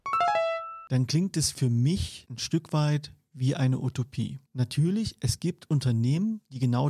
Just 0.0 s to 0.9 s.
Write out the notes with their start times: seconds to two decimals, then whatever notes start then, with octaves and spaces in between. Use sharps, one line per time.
0.06 C#6
0.13 E6
0.20 F5
0.28 G#5
0.35 E5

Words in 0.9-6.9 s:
dann klingt es für mich ein Stück weit wie eine Utopie. Natürlich, es gibt Unternehmen, die genau